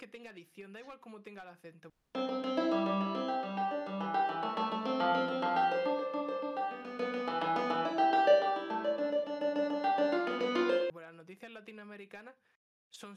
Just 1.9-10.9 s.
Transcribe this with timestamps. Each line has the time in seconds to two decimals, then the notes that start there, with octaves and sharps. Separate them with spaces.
2.15 C4
2.29 C4
2.44 C4
2.57 E4
2.71 G3
2.86 G3
3.01 E4
3.15 C4
3.28 G4
3.43 G3
3.57 G4
3.71 D4
3.86 G3
4.01 E3
4.14 G4
4.29 E3
4.43 A3
4.57 A3
4.72 A3
4.85 C4
5.00 F3
5.15 C4
5.28 C4
5.42 F3
5.56 G4
5.71 C5
5.85 D4
5.99 C5
6.13 D4
6.28 C5
6.42 D4
6.57 G4
6.71 B3
6.85 B3
6.99 B3
7.14 B3
7.28 E3
7.41 E3
7.56 B3
7.70 E3
7.85 E4
7.98 G4
8.13 G4
8.27 D5
8.42 G4
8.56 E4
8.70 A3
8.84 D5
8.98 D4
9.12 D5
9.26 D4
9.41 D4
9.56 D4
9.70 D4
9.84 G4
9.98 D4
10.12 F4
10.27 B3
10.41 B3
10.55 F4
10.69 C5